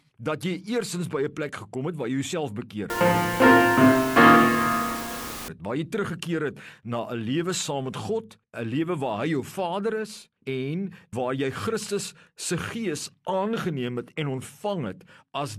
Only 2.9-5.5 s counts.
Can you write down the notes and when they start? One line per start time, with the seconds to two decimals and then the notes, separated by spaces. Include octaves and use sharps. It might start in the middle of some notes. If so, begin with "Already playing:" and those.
Already playing: F4 A#4
3.01 F3
3.40 C4 F4 A#4
3.77 C3
4.16 D#3 A#3 C#4 F4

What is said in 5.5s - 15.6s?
het, waar jy teruggekeer het na 'n lewe saam met God, 'n lewe waar hy jou Vader is en waar jy Christus se gees aangeneem het en ontvang het as